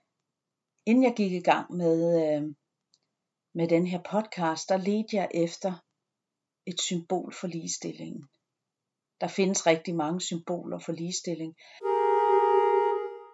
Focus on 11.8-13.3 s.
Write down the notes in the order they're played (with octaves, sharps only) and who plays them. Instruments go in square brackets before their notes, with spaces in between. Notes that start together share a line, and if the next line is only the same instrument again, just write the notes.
[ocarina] G4 [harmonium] G#4 A#4